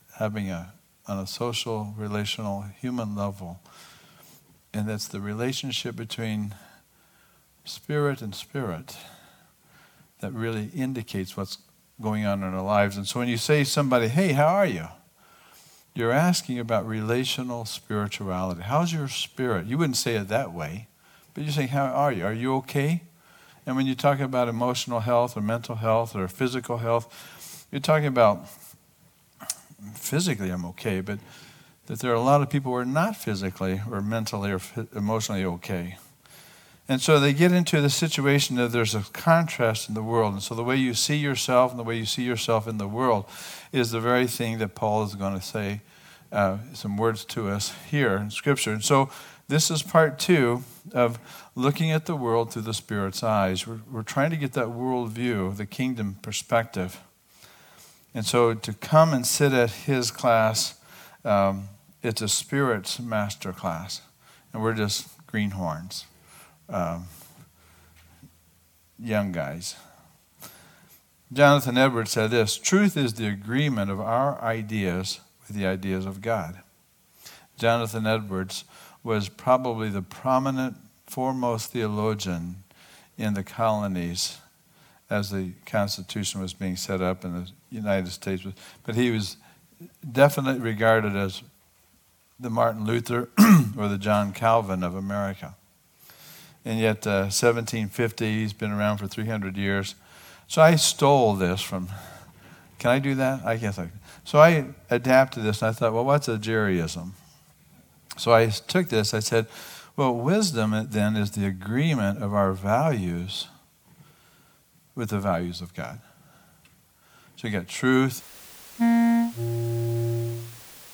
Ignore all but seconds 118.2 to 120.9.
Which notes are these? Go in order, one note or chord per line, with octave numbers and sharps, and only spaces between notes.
A#3
A#2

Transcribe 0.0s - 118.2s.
having a on a social, relational, human level. And that's the relationship between spirit and spirit that really indicates what's going on in our lives. And so when you say somebody, hey, how are you? You're asking about relational spirituality. How's your spirit? You wouldn't say it that way, but you're saying, how are you? Are you okay? And when you talk about emotional health or mental health or physical health, you're talking about physically I'm okay, but that there are a lot of people who are not physically or mentally or emotionally okay. And so they get into the situation that there's a contrast in the world. And so the way you see yourself and the way you see yourself in the world is the very thing that Paul is going to say uh, some words to us here in Scripture. And so this is part two of looking at the world through the Spirit's eyes. We're, we're trying to get that world view, the kingdom perspective. And so to come and sit at his class, um, it's a Spirit's master class. And we're just greenhorns, um, young guys. Jonathan Edwards said this Truth is the agreement of our ideas with the ideas of God. Jonathan Edwards was probably the prominent, foremost theologian in the colonies as the Constitution was being set up in the United States. But he was definitely regarded as the Martin Luther or the John Calvin of America. And yet, uh, 1750, he's been around for 300 years. So I stole this from. Can I do that? I guess I. So I adapted this, and I thought, well, what's a Jerryism? So I took this, I said, well, wisdom then is the agreement of our values with the values of God. So you got truth,